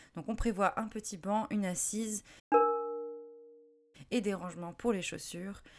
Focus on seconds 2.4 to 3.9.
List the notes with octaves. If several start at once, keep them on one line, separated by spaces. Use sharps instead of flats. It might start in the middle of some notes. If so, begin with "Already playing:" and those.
D4 A#4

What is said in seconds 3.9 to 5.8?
et des rangements pour les chaussures